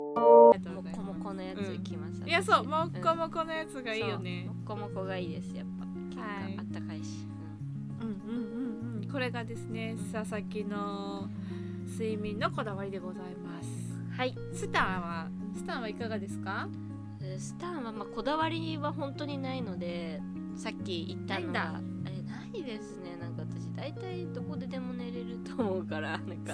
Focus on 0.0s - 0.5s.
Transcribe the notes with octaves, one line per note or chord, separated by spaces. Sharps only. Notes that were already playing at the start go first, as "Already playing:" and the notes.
Already playing: D3
A#3 D5